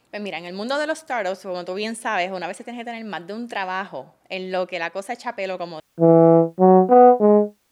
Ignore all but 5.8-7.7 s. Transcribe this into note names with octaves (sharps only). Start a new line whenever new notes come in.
E3
F#3
B3
G#3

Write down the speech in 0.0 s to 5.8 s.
Pues mira, en el mundo de los startups, como tú bien sabes, una vez se tiene que tener más de un trabajo en lo que la cosa echa pelo, como